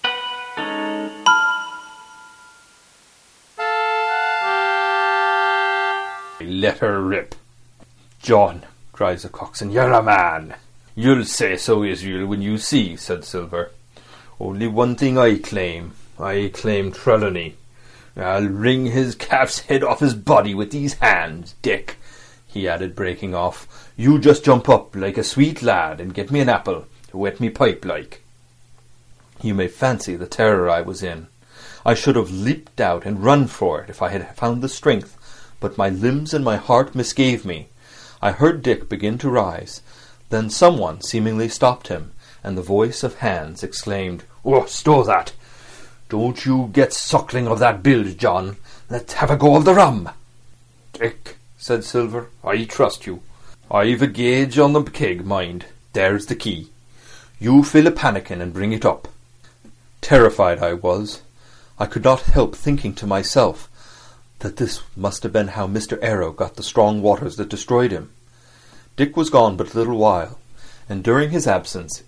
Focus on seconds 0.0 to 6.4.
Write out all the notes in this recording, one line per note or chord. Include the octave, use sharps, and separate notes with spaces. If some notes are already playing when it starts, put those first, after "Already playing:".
B4 F#5
G#3 C#4 D#4 A4
A5 B5 F6
A4 F5 A5
F#5
G4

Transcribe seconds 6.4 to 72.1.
let her rip. John, cries the coxswain, you're a man. You'll say so, Israel, when you see, said Silver. Only one thing I claim. I claim Trelawney. I'll wring his calf's head off his body with these hands, Dick, he added, breaking off. You just jump up like a sweet lad and get me an apple to wet me pipe like. You may fancy the terror I was in. I should have leaped out and run for it if I had found the strength, but my limbs and my heart misgave me. I heard Dick begin to rise. Then someone seemingly stopped him, and the voice of Hands exclaimed, Oh, stow that! Don't you get suckling of that bilge, John. Let's have a go of the rum. Dick, said Silver, I trust you. I've a gauge on the keg, mind. There's the key. You fill a pannikin and bring it up. Terrified I was. I could not help thinking to myself that this must have been how Mr. Arrow got the strong waters that destroyed him. Dick was gone but a little while, and during his absence